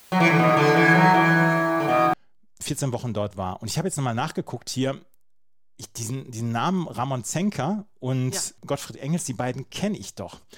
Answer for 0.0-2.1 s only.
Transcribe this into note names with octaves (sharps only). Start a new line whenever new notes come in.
F#3
E3
D3
B2
D3
E3
F#3
E3
D3
B2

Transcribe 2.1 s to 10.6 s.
14 Wochen dort war. Und ich habe jetzt nochmal nachgeguckt hier, ich, diesen, diesen Namen Ramon Zenker und ja. Gottfried Engels, die beiden kenne ich doch.